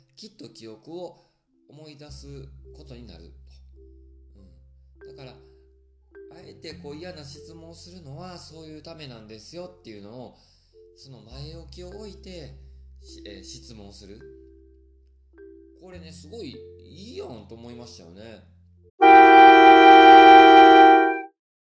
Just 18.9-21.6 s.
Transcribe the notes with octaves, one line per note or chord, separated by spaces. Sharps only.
E4 F#4 G4 A#4 G5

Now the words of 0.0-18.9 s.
きっと記憶を思い出すことになると、うん、だからあえてこう嫌な質問をするのはそういうためなんですよっていうのをその前置きを置いて、えー、質問する。これねすごいいいやんと思いましたよね。